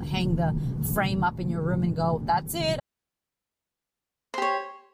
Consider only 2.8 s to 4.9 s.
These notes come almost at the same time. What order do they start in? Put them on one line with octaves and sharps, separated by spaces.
C5 G4 C#5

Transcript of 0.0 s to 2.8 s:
hang the frame up in your room and go, that's it.